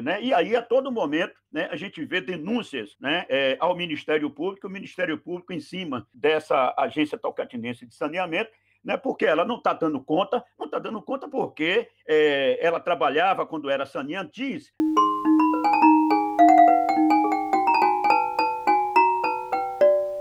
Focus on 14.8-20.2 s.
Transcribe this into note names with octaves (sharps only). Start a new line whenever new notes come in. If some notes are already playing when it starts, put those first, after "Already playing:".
Already playing: D#4
G#4 C6
D#4
B5
B4
G#5
A5
D#4 A#5
G#4 G#5
D#4 F5
F#5
F5
B4 F#5
G5
D#4
G#5
G#4
G5
F#4 G5
A#5
A5
F#4 G#5
G#5
B4 A5
B4 A5
F#4 G#5
F#4 A#5
B4 A5
B4 G5
F#4 D5